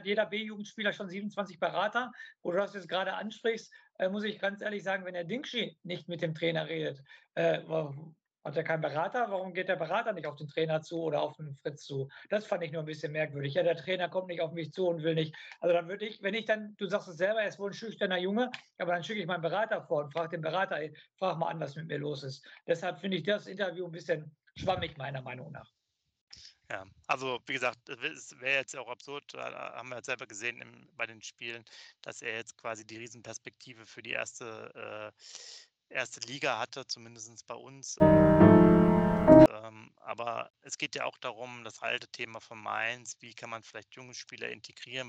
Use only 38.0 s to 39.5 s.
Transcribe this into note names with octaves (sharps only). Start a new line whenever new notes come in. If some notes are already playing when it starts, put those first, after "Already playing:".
Already playing: F#2 D#3 G3 D#4
G#2 F3 A3
C3 E3 D#4